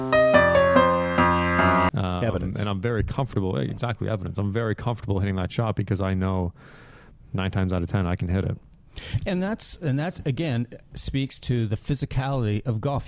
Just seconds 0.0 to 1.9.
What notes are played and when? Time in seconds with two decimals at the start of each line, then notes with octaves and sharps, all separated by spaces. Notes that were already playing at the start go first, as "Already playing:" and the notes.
Already playing: C3
0.13 D#5
0.34 F2 D5
0.55 C#5
0.76 F2 C5
1.18 F2
1.59 F#2